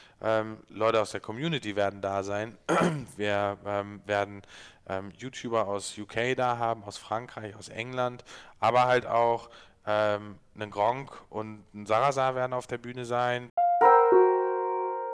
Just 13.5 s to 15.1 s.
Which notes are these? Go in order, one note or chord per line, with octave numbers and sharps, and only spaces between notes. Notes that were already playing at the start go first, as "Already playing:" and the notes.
F5
A#4 C5 F#5 G5 B5 E6
F#4